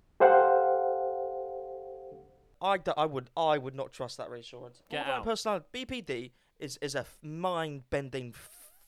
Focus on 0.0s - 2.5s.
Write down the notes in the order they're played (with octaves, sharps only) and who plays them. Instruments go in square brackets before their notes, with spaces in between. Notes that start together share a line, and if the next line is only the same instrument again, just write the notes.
[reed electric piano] G4 A4 C5 F5 F#5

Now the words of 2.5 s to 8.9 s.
I, I would. I would not trust that reassurance. Get Borderline out. Personality. BPD is is a mind bending, f-